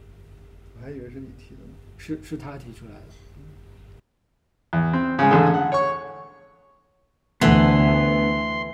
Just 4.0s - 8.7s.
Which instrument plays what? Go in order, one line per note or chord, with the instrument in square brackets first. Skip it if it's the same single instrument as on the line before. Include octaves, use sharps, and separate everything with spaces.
[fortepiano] E2
C4
C#3 G#3
A1 E2 D3 G#4 A4
F#5
C#5 C#6
[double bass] D2 [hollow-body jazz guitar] D3 A3 B3 [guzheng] E3 [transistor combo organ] C6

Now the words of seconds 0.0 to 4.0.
我还以为是你提的呢。是是他提出来的。